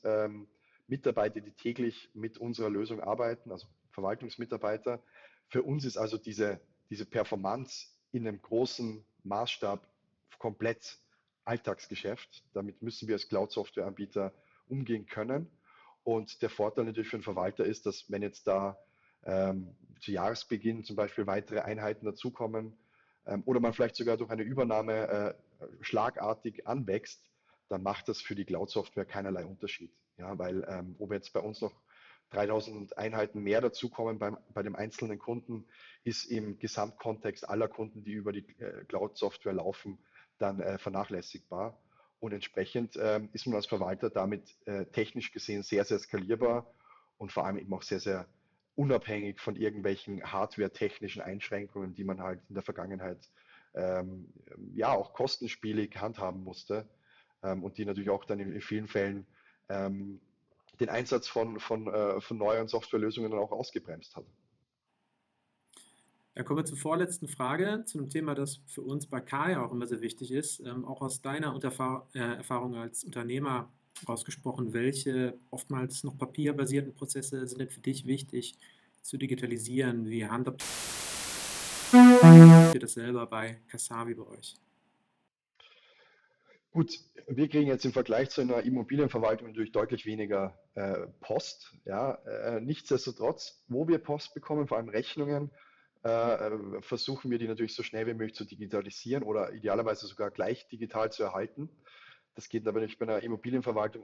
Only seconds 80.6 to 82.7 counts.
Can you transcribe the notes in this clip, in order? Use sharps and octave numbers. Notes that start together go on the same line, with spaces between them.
B3
E3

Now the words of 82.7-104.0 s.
ihr das selber bei Kasavi bei euch? Gut, wir kriegen jetzt im Vergleich zu einer Immobilienverwaltung natürlich deutlich weniger äh, Post. Ja, äh, nichtsdestotrotz, wo wir Post bekommen, vor allem Rechnungen, äh, versuchen wir die natürlich so schnell wie möglich zu digitalisieren oder idealerweise sogar gleich digital zu erhalten. Das geht aber nicht bei einer Immobilienverwaltung